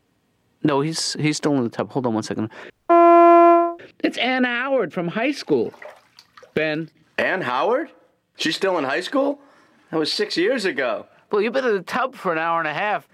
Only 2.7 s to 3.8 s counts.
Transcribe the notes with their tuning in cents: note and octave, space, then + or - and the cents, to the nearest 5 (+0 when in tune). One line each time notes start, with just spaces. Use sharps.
F4 -40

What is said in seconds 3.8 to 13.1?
It's Ann Howard from high school. Ben. Ann Howard? She's still in high school? That was six years ago. Well, you've been in the tub for an hour and a half.